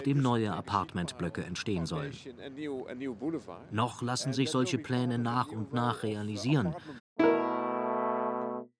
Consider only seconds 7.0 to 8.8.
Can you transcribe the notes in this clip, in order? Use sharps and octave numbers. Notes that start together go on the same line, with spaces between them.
B2 A3 E4 A#4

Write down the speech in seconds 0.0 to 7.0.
dem neue Apartmentblöcke entstehen sollen. Noch lassen sich solche Pläne nach und nach realisieren.